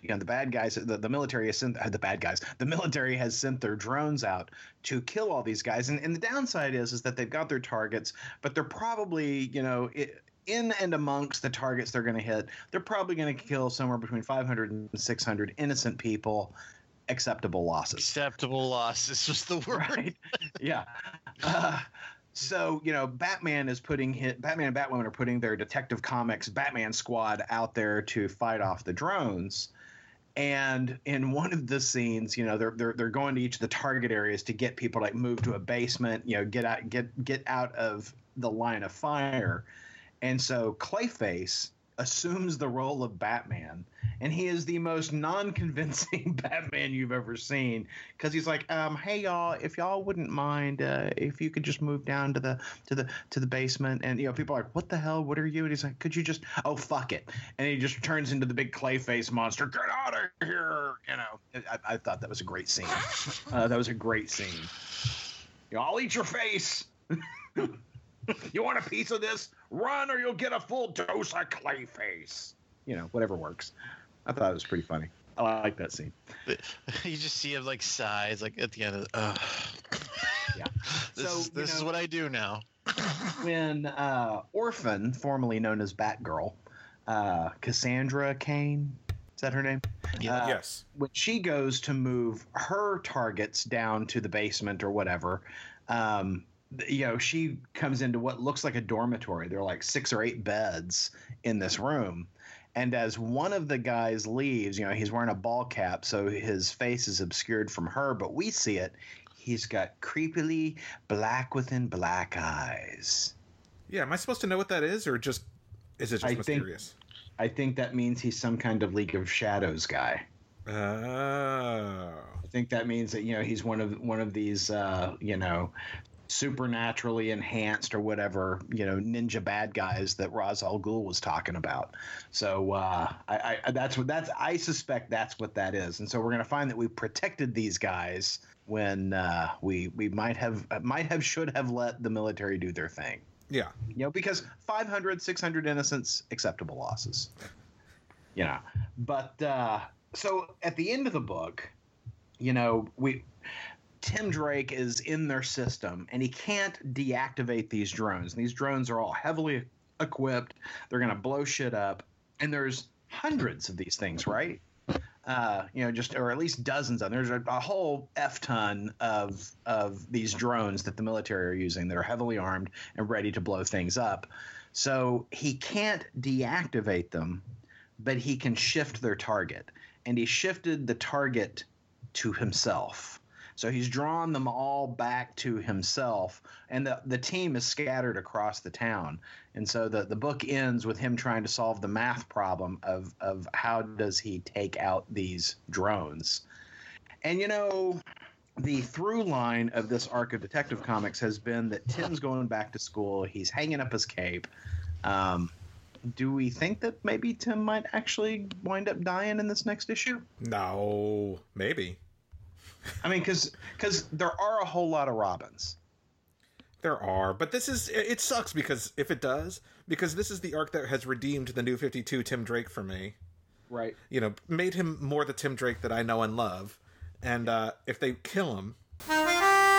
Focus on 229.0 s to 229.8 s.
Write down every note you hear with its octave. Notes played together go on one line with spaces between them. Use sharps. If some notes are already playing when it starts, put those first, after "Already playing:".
D#4
F4
G4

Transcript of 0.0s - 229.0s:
You know, the bad guys, the, the military has sent uh, the bad guys. The military has sent their drones out to kill all these guys. And, and the downside is is that they've got their targets, but they're probably you know. It, in and amongst the targets they're going to hit, they're probably going to kill somewhere between 500 and 600 innocent people. Acceptable losses. Acceptable losses This was the word. right? yeah. Uh, so you know, Batman is putting Batman and Batwoman are putting their Detective Comics Batman squad out there to fight off the drones. And in one of the scenes, you know, they're they're they're going to each of the target areas to get people like move to a basement, you know, get out get get out of the line of fire. And so Clayface assumes the role of Batman, and he is the most non-convincing Batman you've ever seen because he's like, um, "Hey y'all, if y'all wouldn't mind, uh, if you could just move down to the to the to the basement," and you know, people are like, "What the hell? What are you?" And he's like, "Could you just? Oh, fuck it!" And he just turns into the big Clayface monster. Get out of here! You know, I, I thought that was a great scene. Uh, that was a great scene. You know, I'll eat your face. you want a piece of this? Run, or you'll get a full dose of Clayface. You know, whatever works. I thought it was pretty funny. I like that scene. you just see him like sighs, like at the end of. Uh, Yeah. this So, is, you this is what I do now. when uh, Orphan, formerly known as Batgirl, uh, Cassandra Cain, is that her name? Yeah. Uh, yes. When she goes to move her targets down to the basement or whatever, um, th- you know, she comes into what looks like a dormitory. There are like six or eight beds in this room. And as one of the guys leaves, you know, he's wearing a ball cap, so his face is obscured from her, but we see it. He's got creepily black within black eyes. Yeah. Am I supposed to know what that is, or just is it just I think- mysterious? I think that means he's some kind of League of Shadows guy. Oh. I think that means that you know he's one of one of these uh, you know supernaturally enhanced or whatever you know ninja bad guys that Ra's al Ghul was talking about. So uh, I, I that's what that's I suspect that's what that is, and so we're gonna find that we protected these guys when uh, we we might have might have should have let the military do their thing. Yeah. you know because 500 600 innocents acceptable losses you know but uh so at the end of the book you know we Tim Drake is in their system and he can't deactivate these drones. These drones are all heavily equipped. They're going to blow shit up. And there's hundreds of these things, right? Uh, you know, just or at least dozens of them. There's a, a whole f ton of of these drones that the military are using that are heavily armed and ready to blow things up. So he can't deactivate them, but he can shift their target, and he shifted the target to himself. So he's drawn them all back to himself, and the, the team is scattered across the town. And so the, the book ends with him trying to solve the math problem of, of how does he take out these drones. And you know, the through line of this arc of Detective Comics has been that Tim's going back to school, he's hanging up his cape. Um, do we think that maybe Tim might actually wind up dying in this next issue? No, maybe. I mean, because because there are a whole lot of Robins. There are, but this is it sucks because if it does, because this is the arc that has redeemed the new 52 Tim Drake for me. Right. You know, made him more the Tim Drake that I know and love. And uh, if they kill him,